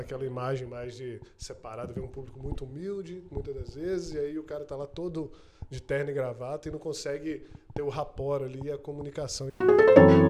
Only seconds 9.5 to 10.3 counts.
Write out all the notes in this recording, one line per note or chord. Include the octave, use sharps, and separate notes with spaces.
F#4
G#4
A4
C5
F#2 E3 C4 A4 C#5